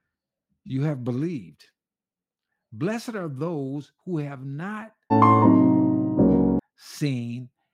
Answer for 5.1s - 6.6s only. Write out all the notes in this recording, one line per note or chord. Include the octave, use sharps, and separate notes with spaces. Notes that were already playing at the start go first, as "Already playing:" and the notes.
Already playing: A2 A3 C#4 F#5 A5
C6
C3 F#3 C4 D#4 A#5
C#2 C#3 F#3 A#3 C#4